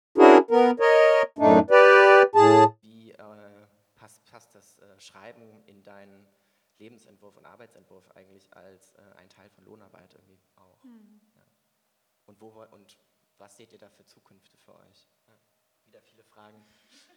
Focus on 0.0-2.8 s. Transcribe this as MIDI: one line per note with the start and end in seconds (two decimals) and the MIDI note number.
0.18 0.38 61
0.18 0.38 62
0.18 0.38 64
0.18 0.38 66
0.18 0.38 68
0.18 0.38 70
0.51 0.71 59
0.51 0.71 70
0.80 1.22 70
0.80 1.22 73
0.80 1.22 75
1.39 1.59 42
1.39 1.59 45
1.39 1.59 57
1.39 1.59 62
1.39 1.59 63
1.71 2.22 67
1.71 2.22 71
1.71 2.22 74
2.35 2.64 45
2.35 2.64 68
2.35 2.64 81